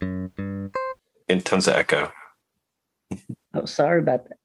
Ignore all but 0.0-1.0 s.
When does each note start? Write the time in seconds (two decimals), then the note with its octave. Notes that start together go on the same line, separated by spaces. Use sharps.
0.02 F#2
0.39 G2
0.75 C5